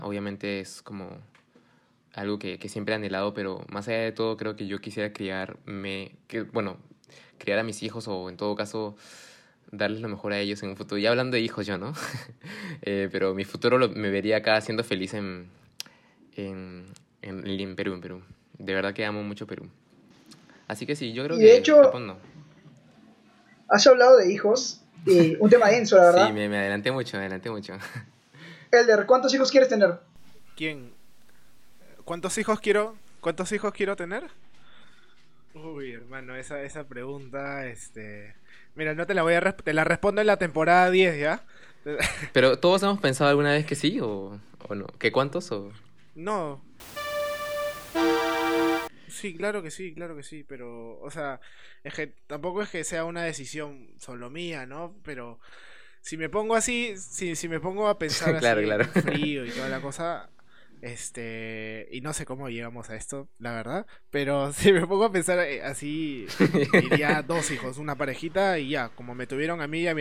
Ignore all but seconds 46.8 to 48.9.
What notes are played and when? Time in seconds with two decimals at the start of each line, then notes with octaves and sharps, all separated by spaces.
46.96 D5
47.95 E4 A#4 G5 D6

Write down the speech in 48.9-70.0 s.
sí, claro que sí, claro que sí, pero, o sea, es que tampoco es que sea una decisión solo mía, ¿no? Pero si me pongo así, si, si me pongo a pensar claro, así claro. frío y toda la cosa, este, y no sé cómo llegamos a esto, la verdad, pero si me pongo a pensar eh, así, diría dos hijos, una parejita y ya, como me tuvieron a mí y a mi